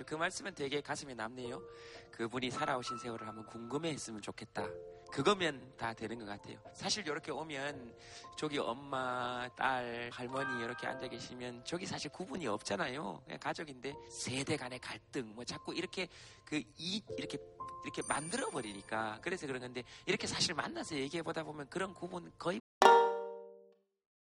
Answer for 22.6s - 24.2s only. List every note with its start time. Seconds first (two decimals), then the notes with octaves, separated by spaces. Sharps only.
22.82 G3 A#4